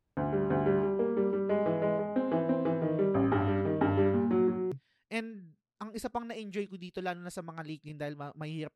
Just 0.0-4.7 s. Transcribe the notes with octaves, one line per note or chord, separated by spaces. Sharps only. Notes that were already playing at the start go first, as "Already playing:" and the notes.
D2
G3
D2
G3
G3
A#3
G3
G3
G#3
E3
G#3
G#3
C4
E3
C4
E3
D#3
G3
A1
G2
G3
D#3
G2
G3
A#2
F#3
F#3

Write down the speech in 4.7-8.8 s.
mm. And ang isa pang na-enjoy ko dito lalo na sa mga late game dahil ma- mahirap